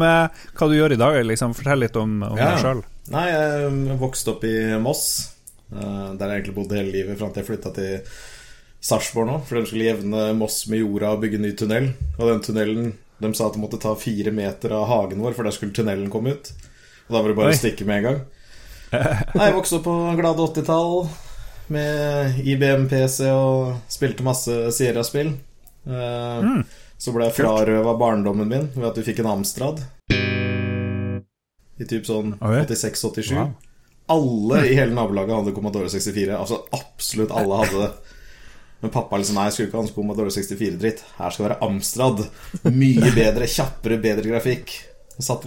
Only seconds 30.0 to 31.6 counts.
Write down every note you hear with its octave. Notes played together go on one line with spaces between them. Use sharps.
G2 B2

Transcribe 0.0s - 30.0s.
med, hva du gjør i dag? Liksom, fortell litt om, om Ja. deg sjøl. Nei, jeg vokste opp i Moss. eh, Der jeg egentlig bodde hele livet fram til jeg flytta til Sarpsborg nå. For de skulle jevne Moss med jorda og bygge ny tunnel. Og den tunnelen De sa at de måtte ta fire meter av hagen vår, for der skulle tunnelen komme ut. Og da var det bare Oi. å stikke med en gang. Nei, jeg vokste opp på glade 80-tall med IBM-PC og spilte masse Sierra-spill. Mm. Så ble jeg frarøva barndommen min ved at vi fikk en Amstrad